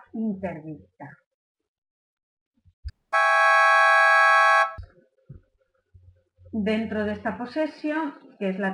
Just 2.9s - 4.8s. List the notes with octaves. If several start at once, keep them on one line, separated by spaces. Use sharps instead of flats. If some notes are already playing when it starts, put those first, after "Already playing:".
E5 G5 G#5 C#6